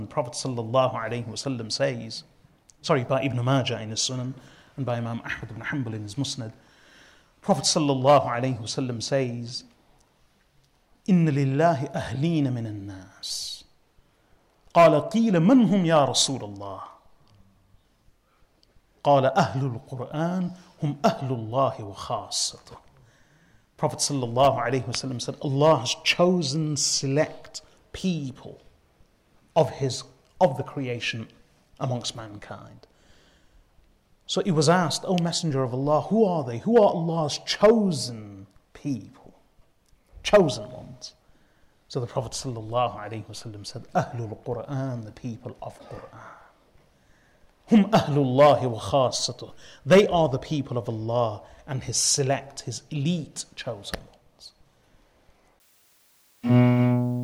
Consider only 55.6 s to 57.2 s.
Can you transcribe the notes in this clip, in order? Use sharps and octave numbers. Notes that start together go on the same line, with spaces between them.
B2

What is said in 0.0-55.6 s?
The Prophet sallallahu alayhi wasallam says, sorry, by Ibn Majah in his Sunan and by Imam Ahmad ibn Hanbal in his Musnad. Prophet sallallahu alayhi wasallam says, إن لله أهلين من الناس قال قيل من هم يا رسول الله قال أهل القرآن هم أهل الله وخاصته Prophet sallallahu alaihi wasallam said Allah has chosen select people of his of the creation amongst mankind. So he was asked, O Messenger of Allah, who are they? Who are Allah's chosen people, chosen ones. so the Prophet ﷺ said, Ahlul Quran, the people of Quran. Hum ahlullah wa khasatuh. They are the people of Allah and His select, His elite chosen ones.